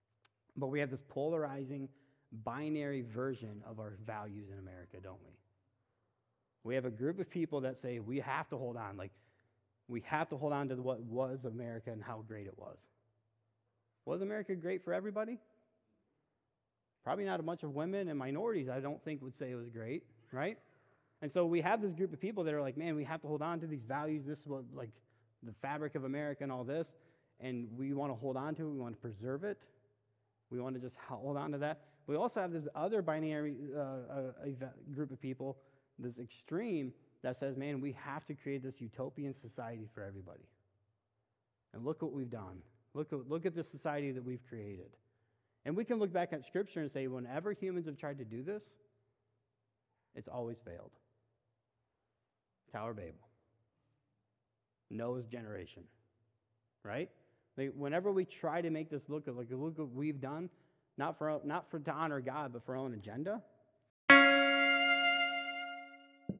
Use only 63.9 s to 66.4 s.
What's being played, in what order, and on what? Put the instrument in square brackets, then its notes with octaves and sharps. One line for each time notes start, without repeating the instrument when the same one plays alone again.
[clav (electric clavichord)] C#4 [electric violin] F5